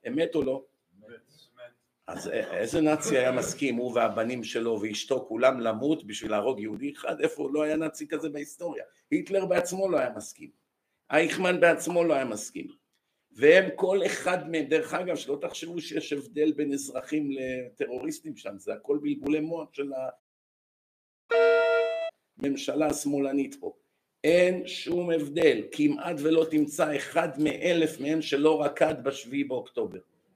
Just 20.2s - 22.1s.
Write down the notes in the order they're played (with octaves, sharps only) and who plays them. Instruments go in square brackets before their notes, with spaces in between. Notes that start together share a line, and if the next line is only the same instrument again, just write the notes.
[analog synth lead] A#4 [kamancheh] E5